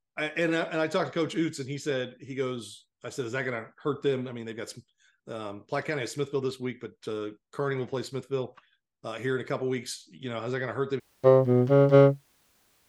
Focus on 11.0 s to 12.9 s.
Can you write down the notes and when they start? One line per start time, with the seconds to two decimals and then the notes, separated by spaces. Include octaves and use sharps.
11.25 C3
11.47 B2
11.69 C#3
11.91 C#3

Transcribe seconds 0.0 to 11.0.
I, and uh, and I talked to Coach Oots and he said he goes. I said, is that going to hurt them? I mean, they've got some um, Platte County has Smithville this week, but uh, Kearney will play Smithville uh, here in a couple weeks. You know, is that going to hurt them?